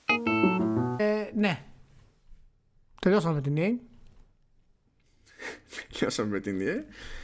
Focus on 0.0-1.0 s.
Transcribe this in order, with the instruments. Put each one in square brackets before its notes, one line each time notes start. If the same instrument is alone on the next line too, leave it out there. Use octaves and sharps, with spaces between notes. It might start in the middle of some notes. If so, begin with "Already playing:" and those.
[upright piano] A#3 [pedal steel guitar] G#4
[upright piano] A2 [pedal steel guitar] A4
[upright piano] F#3
A2
B2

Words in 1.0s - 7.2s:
ναι. Τελειώσαμε με την EA. Τελειώσαμε με την EA.